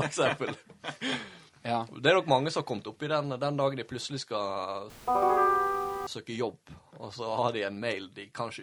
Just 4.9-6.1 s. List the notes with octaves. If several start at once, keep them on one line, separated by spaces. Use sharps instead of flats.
B3
G3
F#4
G#4
G4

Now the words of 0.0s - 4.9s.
eksempel. Ja. Det er nok mange som har kommet opp i den, den dagen de plutselig skal